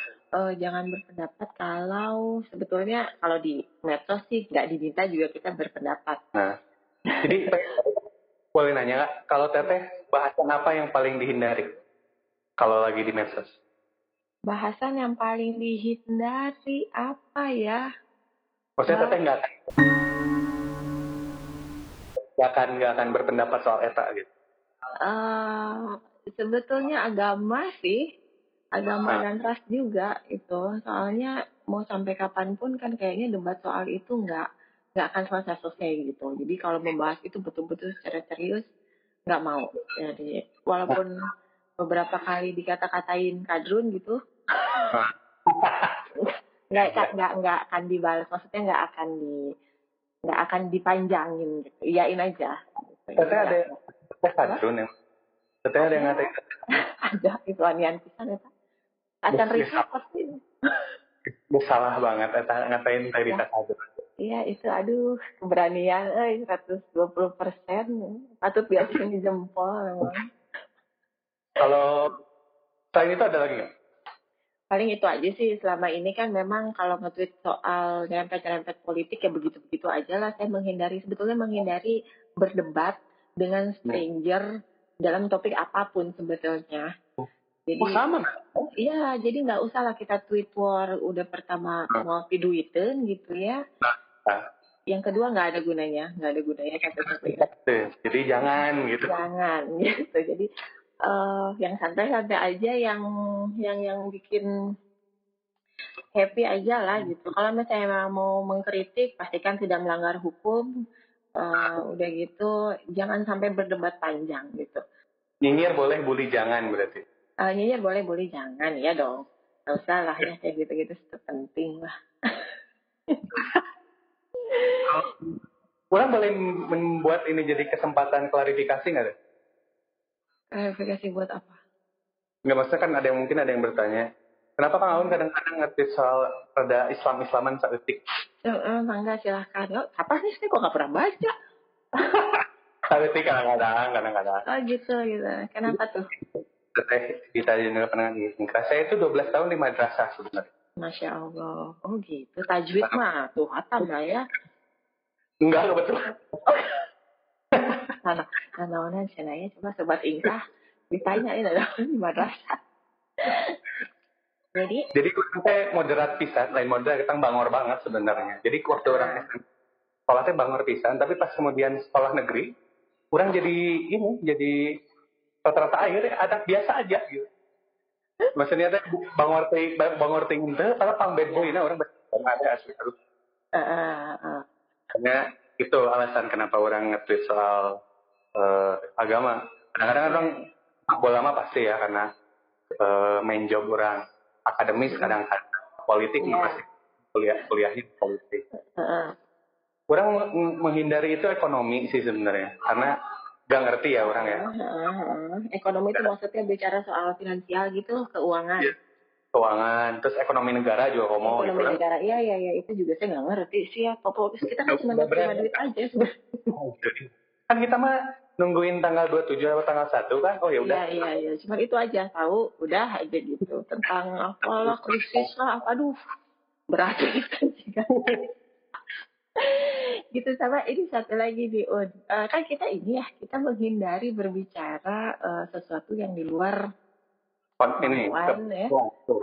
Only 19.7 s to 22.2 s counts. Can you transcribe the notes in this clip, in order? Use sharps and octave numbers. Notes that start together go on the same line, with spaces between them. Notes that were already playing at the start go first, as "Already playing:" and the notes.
D3 C#4 A#6